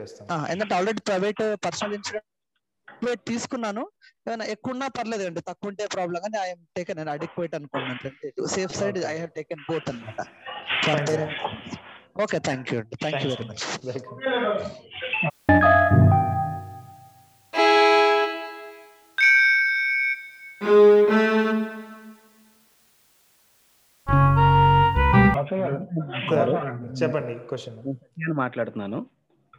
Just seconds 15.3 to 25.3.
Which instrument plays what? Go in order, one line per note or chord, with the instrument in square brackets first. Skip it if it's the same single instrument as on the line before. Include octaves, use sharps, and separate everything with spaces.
[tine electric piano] F#2 D4 D#5 G#5 A6
E5 F5 D#6 G#6
G2 B2 D#3
G5
[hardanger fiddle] E4 G#4
[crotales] G6 C#7 D7
[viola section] G#3
A3
[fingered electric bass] F#1 C#3 [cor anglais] C#4
[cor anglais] A#4
[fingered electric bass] C#2 [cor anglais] B4
[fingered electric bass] B2 G3 G#3 [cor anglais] G4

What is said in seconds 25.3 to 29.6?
చెప్పండి క్వశ్చన్ నేను మాట్లాడుతున్నాను.